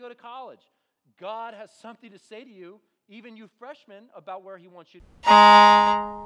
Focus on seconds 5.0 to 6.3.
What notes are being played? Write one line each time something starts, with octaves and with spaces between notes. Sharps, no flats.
G#3 A#5